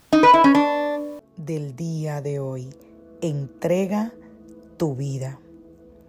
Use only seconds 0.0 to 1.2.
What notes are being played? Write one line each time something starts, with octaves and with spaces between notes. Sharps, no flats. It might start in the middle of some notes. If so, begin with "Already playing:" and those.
D#4
B4
E4
C#4
D4